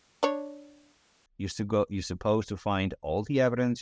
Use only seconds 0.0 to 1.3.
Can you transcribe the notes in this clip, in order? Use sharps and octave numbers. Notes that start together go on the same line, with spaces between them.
D4 C#5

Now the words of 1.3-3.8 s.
You're, go, you're supposed to find all the evidence.